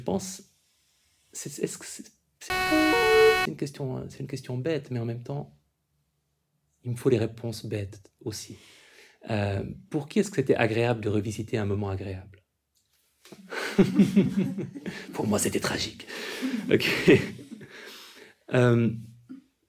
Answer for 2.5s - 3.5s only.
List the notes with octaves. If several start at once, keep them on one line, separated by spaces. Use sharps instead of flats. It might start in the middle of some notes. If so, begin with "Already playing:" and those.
Already playing: F#4
D#4
A#4
A4